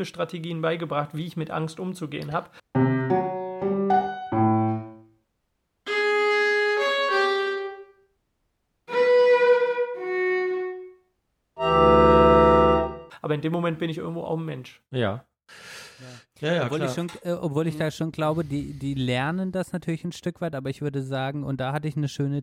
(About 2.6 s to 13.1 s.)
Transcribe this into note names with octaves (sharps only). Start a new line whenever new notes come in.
C3
F#3
G3
F#5
A2
G#4
C#5
G4
B4
F#4
D2 E3 G4 E5 A#5